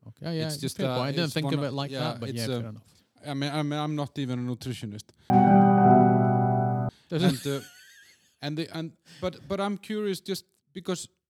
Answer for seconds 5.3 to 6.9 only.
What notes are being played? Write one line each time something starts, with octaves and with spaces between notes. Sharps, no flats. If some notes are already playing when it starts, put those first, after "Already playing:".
Already playing: B2 G3 F#5 G5
G3 G5
F#5
B2 E5